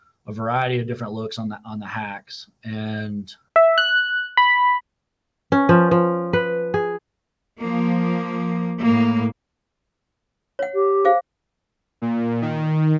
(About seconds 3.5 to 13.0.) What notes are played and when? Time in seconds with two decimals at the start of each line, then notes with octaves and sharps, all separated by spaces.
3.56 E5
3.78 F#6
4.37 B5
5.52 C#4
5.69 F3
5.91 F3
6.33 B4
6.74 G#4
7.59 F3 A#3
8.82 A2 A#3
10.59 C#5 F#5
10.74 G4
11.05 G#4 C5 F5
12.02 A#2
12.42 D#3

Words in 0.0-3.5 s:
a variety of different looks on the, on the hacks. And,